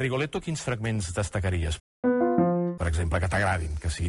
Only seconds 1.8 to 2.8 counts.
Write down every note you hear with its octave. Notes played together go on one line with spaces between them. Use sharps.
B3
F4
F3